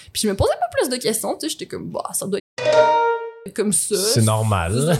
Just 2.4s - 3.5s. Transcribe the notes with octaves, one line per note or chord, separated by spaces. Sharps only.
B4
D#4
A#4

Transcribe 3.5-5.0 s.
être comme ça. C'est normal.